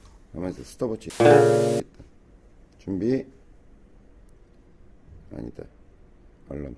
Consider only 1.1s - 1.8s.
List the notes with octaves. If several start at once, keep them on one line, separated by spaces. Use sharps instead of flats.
A#2
D3
C#3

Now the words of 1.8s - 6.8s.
있다. 준비. 아니다. 알람